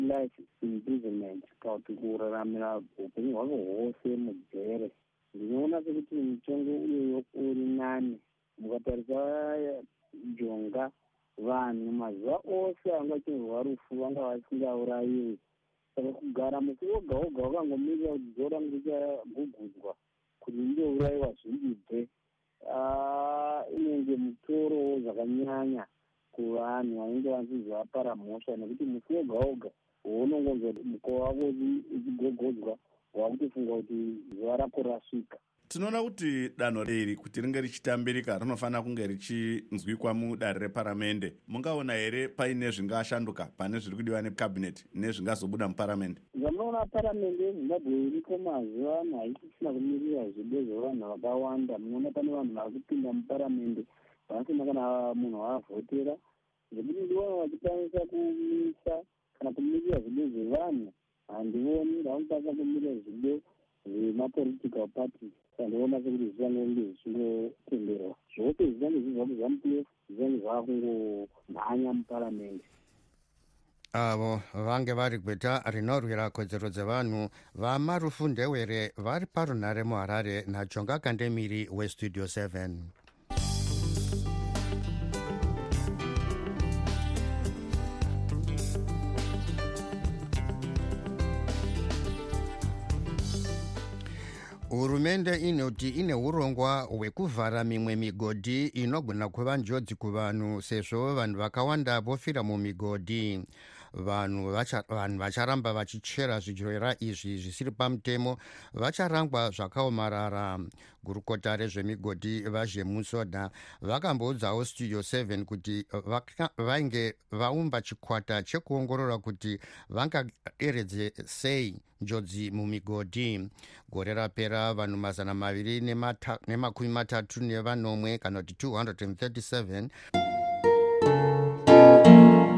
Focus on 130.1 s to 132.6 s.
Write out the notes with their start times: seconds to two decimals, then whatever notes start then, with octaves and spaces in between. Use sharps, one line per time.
130.14 F5
130.64 A#4
131.02 C#3 A4
131.67 B2 C#4 F4 G4 A4
132.04 F3 G3 A3 A#3 C#4